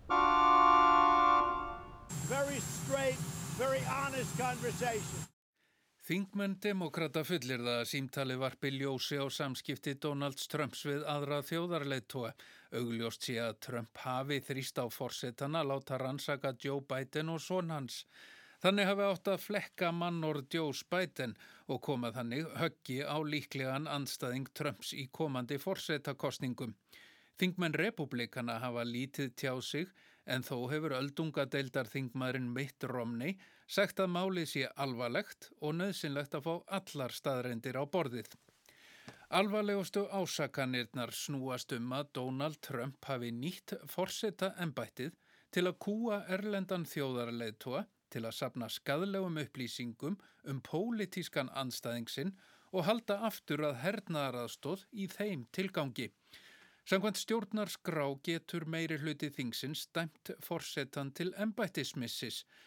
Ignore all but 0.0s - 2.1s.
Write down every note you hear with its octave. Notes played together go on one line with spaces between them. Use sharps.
D4 F4 F#4 C#6 D6 F6